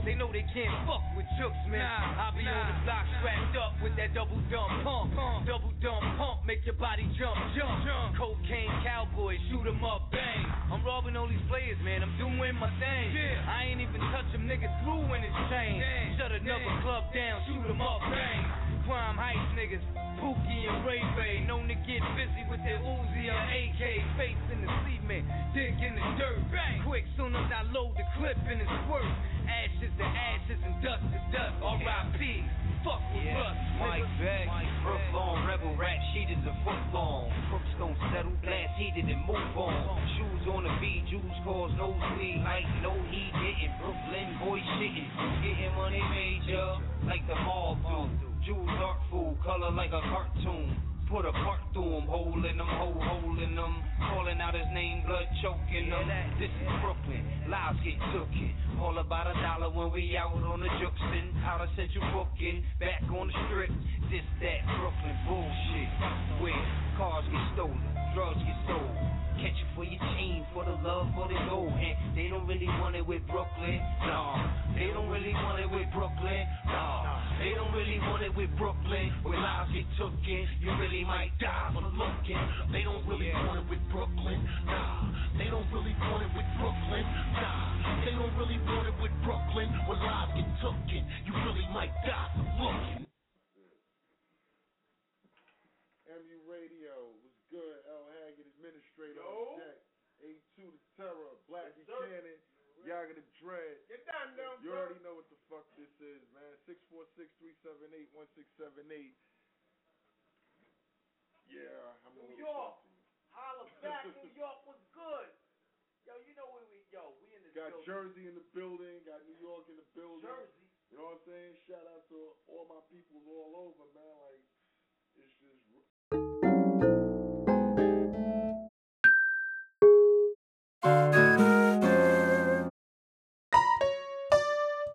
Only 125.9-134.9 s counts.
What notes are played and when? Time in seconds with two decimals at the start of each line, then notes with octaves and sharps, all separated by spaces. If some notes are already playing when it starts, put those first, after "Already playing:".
126.12 D2 D#4 A4
126.43 F#3 G3 C4 C#4 E4 F5 F#5
126.81 B1 B2 E4 A4 C5
127.47 G#3 B3 F#4 C5 G5 G#5 A#5
127.77 D#4 G4 G#4 D5 D#5
128.13 A3
129.04 G6
129.82 G#4
130.83 D3 F#4 F5 C6
131.13 A2 F#4 D#5 G#6
131.38 G#3 A#4
131.82 F2 C#4 C5 A5
133.53 A#5 B5 A#6
133.81 C#5
134.32 D5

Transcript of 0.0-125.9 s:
They know they can't fuck with Jooks, Nah, I'll be on the block strapped up with that double dump pump. Double dump pump, make your body jump, jump. jump. Cocaine cowboy, shoot 'em up, bang. I'm robbing all these players, man. I'm doing my thing. Yeah. I ain't even touch touch 'em niggas through in his chain. Shut another club down, shoot 'em up, bang. Prime Heights niggas, Pookie and Ray Ray, known to get busy with their Uzi or AK, face in the cement, dick in the dirt. Bang. Quick, soon as I load the clip and it squirt, ashes to ashes and dust to dust. R.I.P. Fuck with Yeah, us. Mike. Beck, Brooklyn, rebel rap sheeted a foot long. Crooks don't settle, blast heated and move on. Shoes on the beat, Jews cause nosebleed. Like no heat getting Brooklyn boy shitting. Getting money major, like the mob do. Jews dark food, color like a cartoon. Put a part through him, hole in them, hole, in them. Calling out his name, blood choking them. This is Brooklyn, lives get tookin'. All about a dollar when we out on the Juxin. Out of central booking, back on the strip. This, that Brooklyn bullshit. Where cars get stolen, drugs get sold. Catch you for your team, for the love, for the gold. And they don't really want it with Brooklyn, nah. They don't really want it with Brooklyn, nah. They don't really want it with Brooklyn. Where lives get tooken, you really might die for looking. They don't really want it with Brooklyn, nah. They don't really want it with Brooklyn, nah. They don't really want it with Brooklyn. Where lives get tooken, you really might die for looking. MU Radio was good. L. Haggood, administrator Yo. on deck. A2 the Terror, Black Yes. Buchanan, Yaga the Dread. Get down there, You already know what the fuck this is, man. 646-378-1678. Yeah, I'm New York. Holla back, New York was good. Yo, you know where we yo, we in this Got building. Jersey in the building, got New York in the building. Jersey. You know what I'm saying? Shout out to all my peoples all over, man. Like, it's just